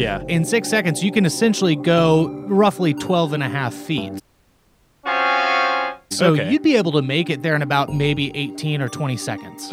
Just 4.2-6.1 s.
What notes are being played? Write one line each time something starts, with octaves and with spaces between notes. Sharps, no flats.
F3 C4 C#4 F#4 F5 G#5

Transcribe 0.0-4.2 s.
Yeah. In six seconds, you can essentially go roughly 12 and a half feet.